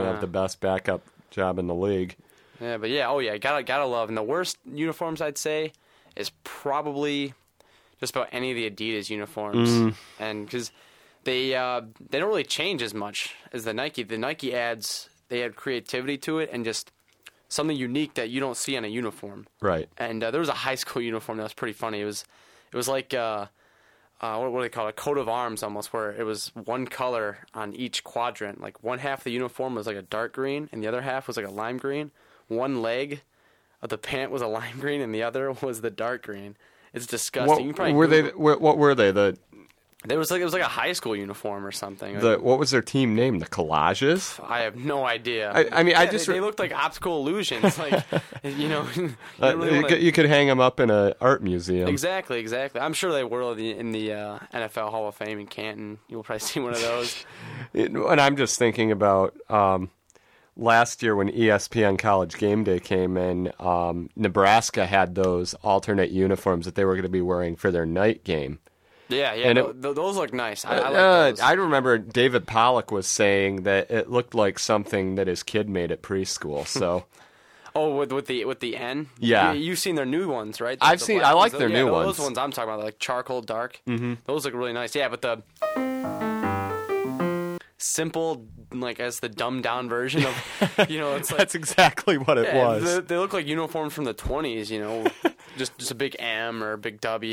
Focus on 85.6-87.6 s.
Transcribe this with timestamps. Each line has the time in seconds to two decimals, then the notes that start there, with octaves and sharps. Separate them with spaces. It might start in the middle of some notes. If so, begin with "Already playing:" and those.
85.62 D#5
85.76 C4
86.04 G#1
86.21 A3
86.43 G2
86.69 A4
86.89 G4
87.04 C3
87.20 F3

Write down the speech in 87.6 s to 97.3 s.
simple, like as the dumbed down version of, you know, it's like that's exactly what it yeah, was. They, they look like uniforms from the 20s. You know, just just a big M or a big W.